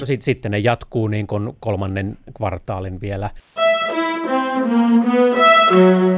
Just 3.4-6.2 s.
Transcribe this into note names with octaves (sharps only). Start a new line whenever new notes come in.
E5
E4
C4
A#3
B3
E5
F#3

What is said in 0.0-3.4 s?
No sit, sitten ne jatkuu niin kuin kolmannen kvartaalin vielä.